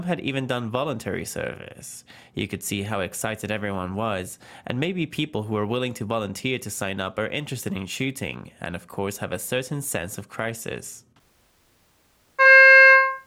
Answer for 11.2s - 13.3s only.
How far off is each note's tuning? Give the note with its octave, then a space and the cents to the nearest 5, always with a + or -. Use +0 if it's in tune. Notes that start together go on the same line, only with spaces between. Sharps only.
C5 +30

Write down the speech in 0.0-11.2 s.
had even done voluntary service. You could see how excited everyone was, and maybe people who are willing to volunteer to sign up are interested in shooting, and of course have a certain sense of crisis.